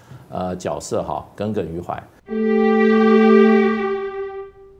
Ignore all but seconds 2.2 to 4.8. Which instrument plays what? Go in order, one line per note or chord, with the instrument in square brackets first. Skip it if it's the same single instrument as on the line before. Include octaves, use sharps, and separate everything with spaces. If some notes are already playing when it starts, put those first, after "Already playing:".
[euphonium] A3 [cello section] G4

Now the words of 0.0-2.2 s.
呃，角色哈，耿耿于怀。